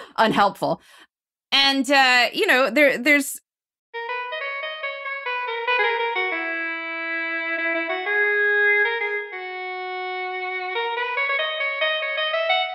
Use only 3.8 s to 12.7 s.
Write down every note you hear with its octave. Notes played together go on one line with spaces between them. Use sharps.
A#4
B4
D#5
C#5
D#5
C#5
C#5
B4
A#4
B4
G#4
A#4
A#4
F#4
E4
E4
E4
F#4
G#4
A#4
G#4
F#4
A#4
B4
C#5
C#5
D#5
C#5
D#5
C#5
D#5
E5
F#5